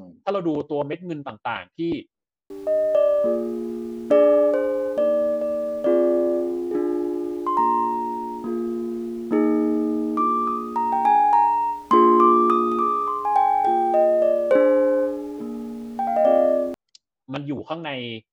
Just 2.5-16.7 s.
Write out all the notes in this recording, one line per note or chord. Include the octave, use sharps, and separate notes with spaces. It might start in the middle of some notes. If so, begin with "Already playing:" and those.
Already playing: D4 G4
D#5
D5
A#3 F4 G#4
D4 G#4 D5
C5
A#3 D#4 G#4 D5
D5
C4 F4 G#4 D5
D4 F4 G#4
C6
A#3 D4 F4 G#4 A#5
A#3 F4 G#4
A#3 D#4 G#4
A#3 D4 F4 G#4 D6
D#6
A#5
G5
D4 G#4 G#5
A#5
A#3 D4 F4 G#4 C6
D6
D#6
D#6
D4 G#4 D6
C6
G#5
G5
A#3 F4 G#4 G5
D#5
D5
D4 G#4 C5
A#3 D4 G#4
G5
F5
D#5
C4 F4 G#4 D5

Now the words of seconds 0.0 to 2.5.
ถ้าเราดูตัวเม็ดเงินต่างๆ ที่